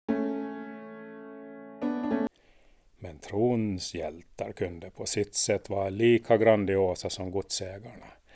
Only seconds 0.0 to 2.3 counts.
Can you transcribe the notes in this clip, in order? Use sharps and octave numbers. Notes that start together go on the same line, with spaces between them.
A3 C#4
B3 D4
D4
A3 C#4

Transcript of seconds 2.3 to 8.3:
Men trons hjältar kunde på sitt sätt vara lika grandiosa som godsägarna,